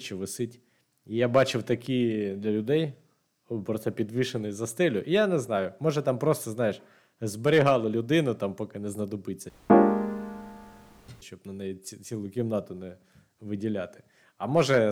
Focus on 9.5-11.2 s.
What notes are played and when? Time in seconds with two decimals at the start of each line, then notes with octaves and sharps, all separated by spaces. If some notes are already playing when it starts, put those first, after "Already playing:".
9.70 G#3 A#3 D4 F4 G4 C#5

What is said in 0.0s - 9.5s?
чи висить. І я бачив такі для людей, просто підвішений за стелю. І я не знаю, може там просто, знаєш, зберігали людину, там, поки не знадобиться,